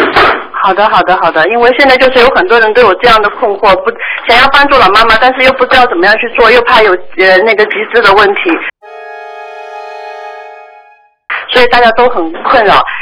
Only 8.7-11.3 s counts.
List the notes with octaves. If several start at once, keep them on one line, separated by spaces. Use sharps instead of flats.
G#4 A4 D#5 F5 F#5 G#5